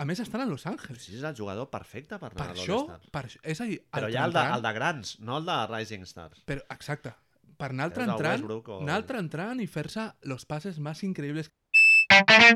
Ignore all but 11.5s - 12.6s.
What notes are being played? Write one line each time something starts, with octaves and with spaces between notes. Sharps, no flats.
E7
G3
A3
A#3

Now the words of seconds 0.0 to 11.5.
A més, estan a Los Ángeles. Si és el jugador perfecte per Per anar a això, l'All-Star. per, això- és a dir, Però el ja el de, Tran- el de grans, no el de Rising Stars. Pero, exacte. Per anar altre el entrant, o- anar altre entrant i fer-se los pases más increíbles